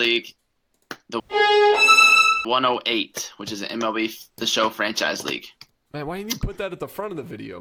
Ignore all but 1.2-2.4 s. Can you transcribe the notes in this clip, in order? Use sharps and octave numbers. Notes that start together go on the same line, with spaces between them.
G#4
E6